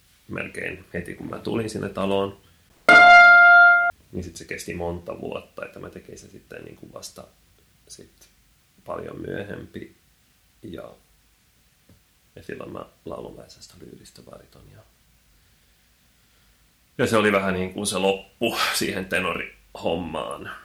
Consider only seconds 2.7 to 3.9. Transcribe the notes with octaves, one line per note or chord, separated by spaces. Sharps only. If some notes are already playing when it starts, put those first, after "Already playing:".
F5